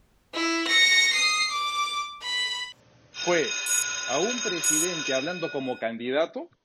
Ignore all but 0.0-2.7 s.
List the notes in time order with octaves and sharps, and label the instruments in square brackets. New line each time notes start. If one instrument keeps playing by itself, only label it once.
[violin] E4
A#6 C#7
D#6 C7
D6
B5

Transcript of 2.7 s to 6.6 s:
fue a un presidente hablando como candidato